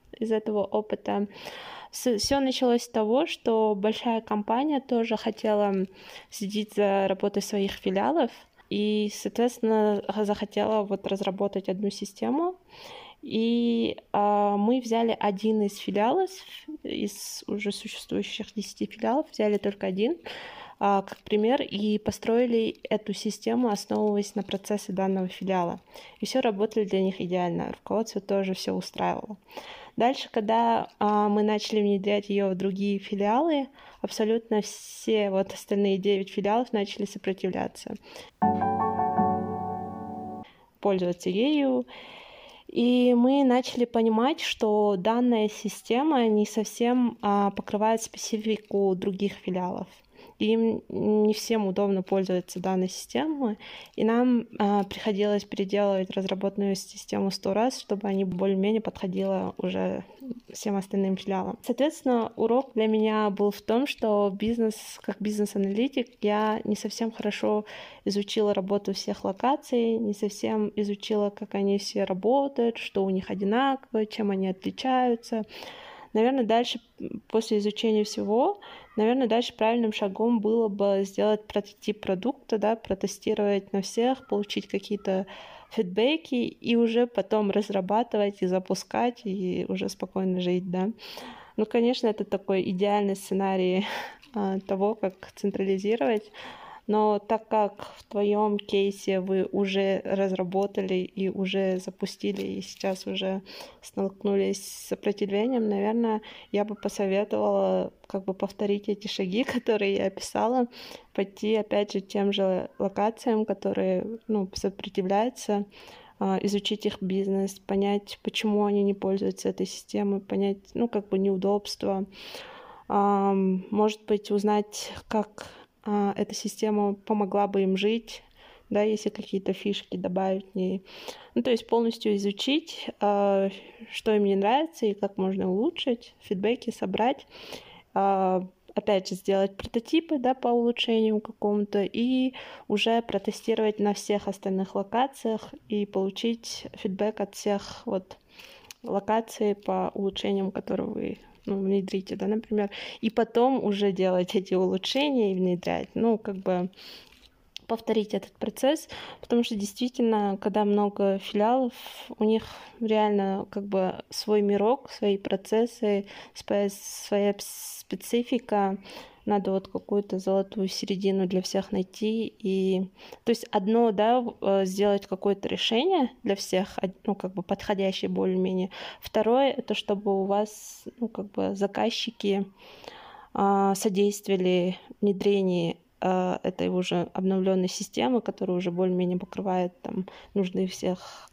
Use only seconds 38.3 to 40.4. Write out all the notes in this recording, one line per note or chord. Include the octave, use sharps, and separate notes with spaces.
G2 F#3 A3 F#5 A5
G5 B5
A5 C#6
F#5 A5
G2 F#3 A3 F#5 A5